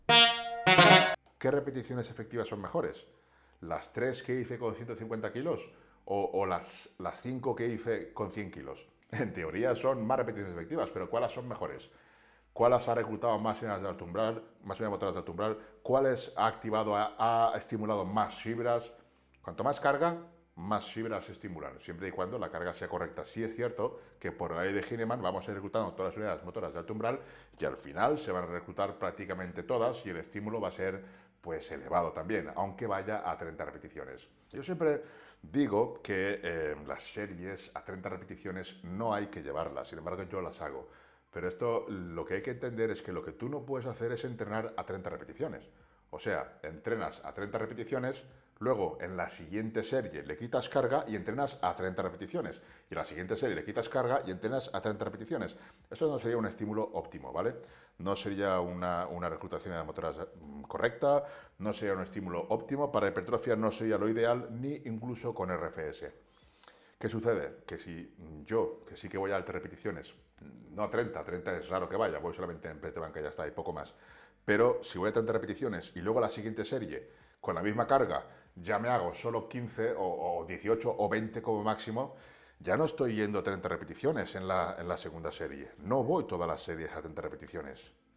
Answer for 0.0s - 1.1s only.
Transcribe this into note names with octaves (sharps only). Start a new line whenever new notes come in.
A#3
F#3
F3
G#3
F#3